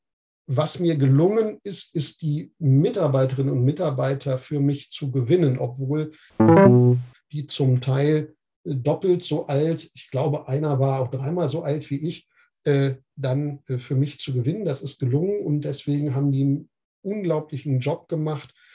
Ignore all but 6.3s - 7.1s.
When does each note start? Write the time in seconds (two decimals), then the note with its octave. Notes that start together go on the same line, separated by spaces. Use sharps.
6.40 A2
6.48 E3
6.56 G3
6.65 B2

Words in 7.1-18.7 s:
die zum Teil doppelt so alt, ich glaube, einer war auch dreimal so alt wie ich, äh, dann äh, für mich zu gewinnen. Das ist gelungen und deswegen haben die einen unglaublichen Job gemacht.